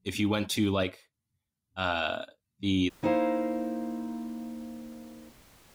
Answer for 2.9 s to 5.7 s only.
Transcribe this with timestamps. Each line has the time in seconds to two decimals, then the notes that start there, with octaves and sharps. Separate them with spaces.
3.03 A#3 D#4 E4 C5 F5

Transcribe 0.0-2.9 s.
if you went to like uh the